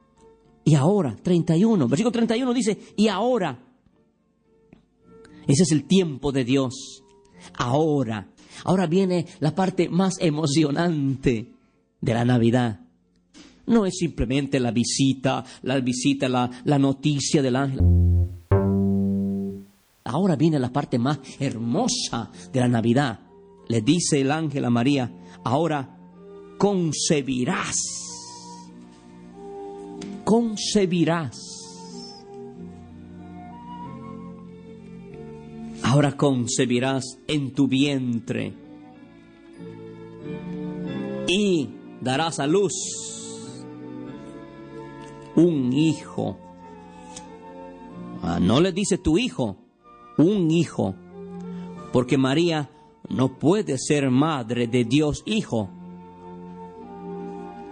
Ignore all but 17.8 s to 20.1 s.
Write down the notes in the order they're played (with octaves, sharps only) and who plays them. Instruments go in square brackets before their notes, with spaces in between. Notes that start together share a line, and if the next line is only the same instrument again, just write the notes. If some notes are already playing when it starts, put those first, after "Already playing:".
Already playing: [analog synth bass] F2
G2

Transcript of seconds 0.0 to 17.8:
Y ahora, 31, versículo 31 dice, y ahora. Ese es el tiempo de Dios. Ahora. Ahora viene la parte más emocionante de la Navidad. No es simplemente la visita, la visita, la, la noticia del ángel.